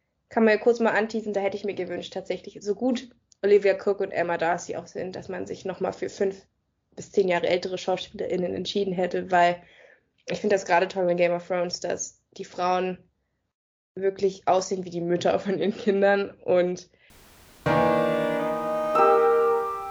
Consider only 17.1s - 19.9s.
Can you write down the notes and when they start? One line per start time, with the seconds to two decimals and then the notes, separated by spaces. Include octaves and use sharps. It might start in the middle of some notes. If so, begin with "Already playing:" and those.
17.66 D#3 E3 A#3 D4
18.39 D#4
18.95 G4 A#4 E6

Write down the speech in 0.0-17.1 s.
Kann man ja kurz mal anteasen, da hätte ich mir gewünscht, tatsächlich so gut Olivia Cook und Emma Darcy auch sind, dass man sich nochmal für fünf bis zehn Jahre ältere SchauspielerInnen entschieden hätte, weil ich finde das gerade toll in Game of Thrones, dass die Frauen wirklich aussehen wie die Mütter von ihren Kindern und